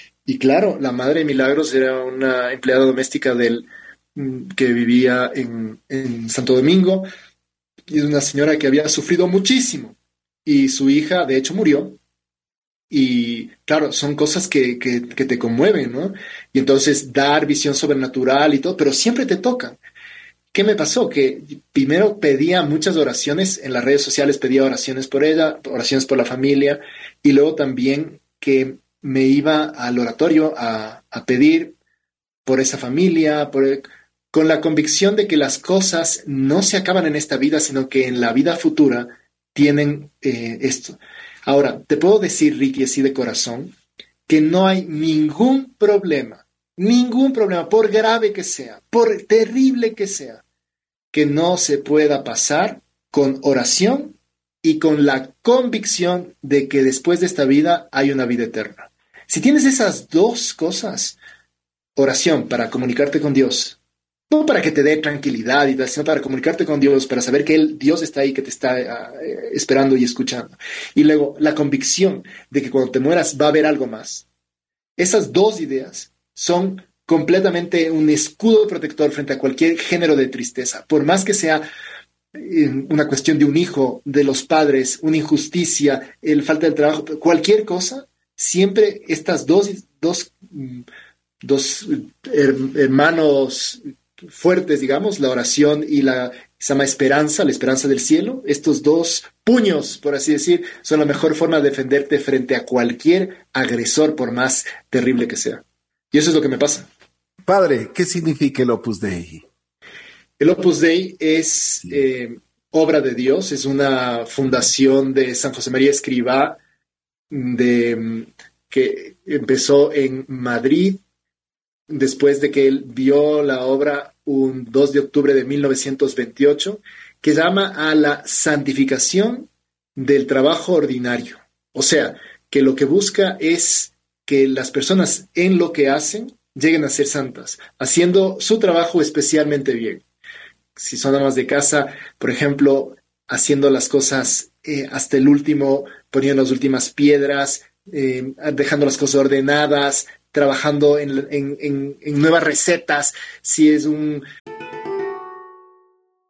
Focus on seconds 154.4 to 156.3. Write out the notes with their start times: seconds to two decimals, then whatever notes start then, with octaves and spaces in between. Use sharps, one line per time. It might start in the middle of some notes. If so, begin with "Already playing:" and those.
154.47 A4
154.60 B4
154.73 A4
154.85 G4
154.99 F#4